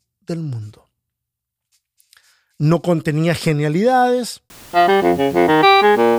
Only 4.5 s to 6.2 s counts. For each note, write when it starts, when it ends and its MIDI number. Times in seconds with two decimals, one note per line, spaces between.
4.74 4.84 53
4.88 4.98 55
5.02 5.12 41
5.18 5.28 49
5.33 5.46 41
5.48 5.59 51
5.62 5.79 67
5.82 5.92 56
5.97 6.16 46